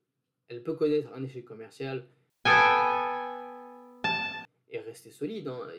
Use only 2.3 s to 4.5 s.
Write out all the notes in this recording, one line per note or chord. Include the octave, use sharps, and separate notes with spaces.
B3 A4 G5 G#5
A5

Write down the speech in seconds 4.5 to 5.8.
et rester solide. Hein.